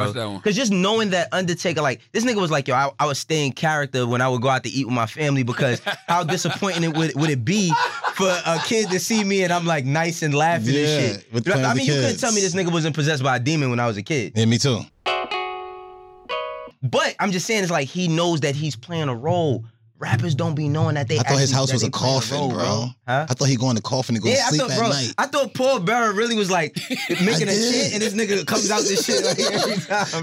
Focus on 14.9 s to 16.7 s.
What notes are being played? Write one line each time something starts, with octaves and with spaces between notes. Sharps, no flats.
F#4 G#4 C5 D5 E5 F#5
F#4 G#4
B4 C#5 D#5